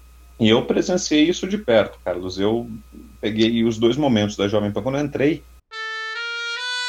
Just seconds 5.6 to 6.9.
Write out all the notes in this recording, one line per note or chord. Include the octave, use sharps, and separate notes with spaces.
A4
A#4
B4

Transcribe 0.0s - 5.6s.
e eu presenciei isso de perto, Carlos. Eu peguei os dois momentos da Jovem Pan. Quando eu entrei